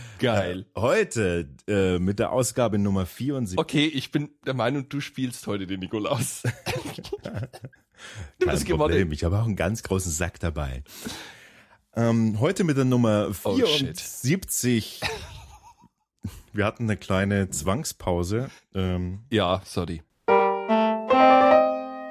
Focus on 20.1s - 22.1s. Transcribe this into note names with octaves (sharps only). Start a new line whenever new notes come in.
G3 A#4
A3
C4 C5
D#5
D5
D5
D#5